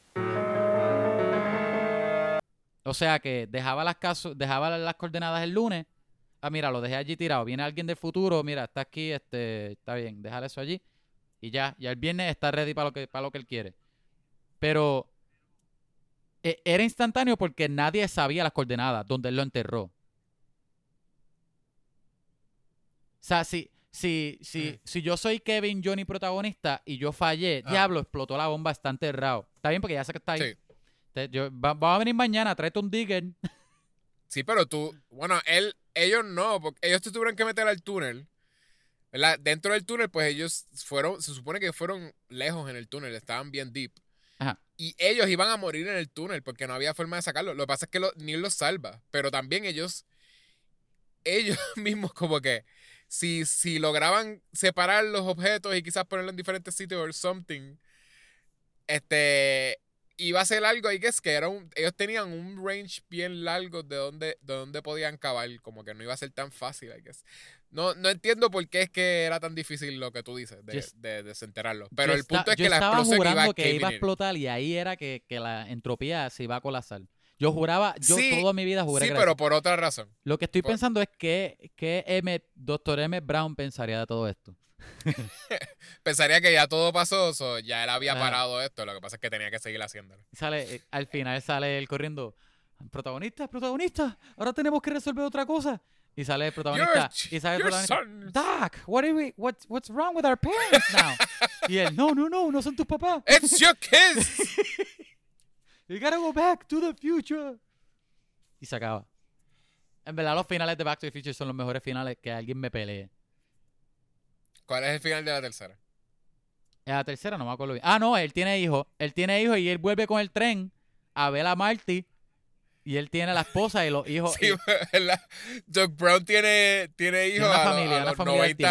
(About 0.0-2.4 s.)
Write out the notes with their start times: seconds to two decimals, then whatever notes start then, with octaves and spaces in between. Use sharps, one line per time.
0.16 A2 F#3
0.36 G#3
0.45 A2
0.55 G#3
0.74 A2 A3
0.89 C#4
1.04 A3
1.19 F#3
1.33 D#3 G#3
1.45 G#3
1.53 A3
1.73 A3